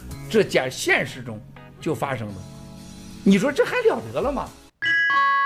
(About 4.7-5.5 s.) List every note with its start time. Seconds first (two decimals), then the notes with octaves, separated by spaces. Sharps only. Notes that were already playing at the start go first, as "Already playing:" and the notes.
4.82 G#6 B6 F#7
5.10 C#6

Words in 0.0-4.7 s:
这讲现实中就发生了。你说这还了得了吗？